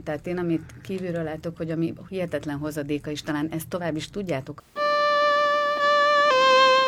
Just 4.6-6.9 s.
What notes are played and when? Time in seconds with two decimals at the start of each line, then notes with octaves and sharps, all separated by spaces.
4.78 D5
5.80 D5
6.31 C5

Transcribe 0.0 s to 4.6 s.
Tehát én amit kívülről látok, hogy ami hihetetlen hozadéka is, talán ezt tovább is tudjátok